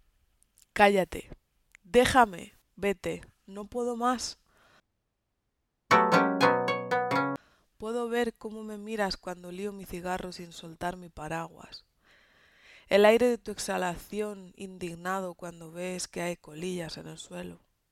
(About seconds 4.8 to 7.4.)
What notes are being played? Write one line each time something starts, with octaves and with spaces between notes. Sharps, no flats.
F#3 A3 B3 F#4 G4 D5
F#3 G#3 A#3 C#4 G4
B2 F#3 B3 C5 G#5
C#5
B3
C#3 C#4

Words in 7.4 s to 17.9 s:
Puedo ver cómo me miras cuando lío mi cigarro sin soltar mi paraguas. El aire de tu exhalación indignado cuando ves que hay colillas en el suelo.